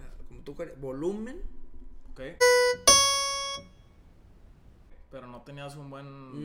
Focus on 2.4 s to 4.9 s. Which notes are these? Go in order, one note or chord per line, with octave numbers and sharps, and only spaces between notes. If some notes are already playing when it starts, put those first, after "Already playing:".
Already playing: B4
C#5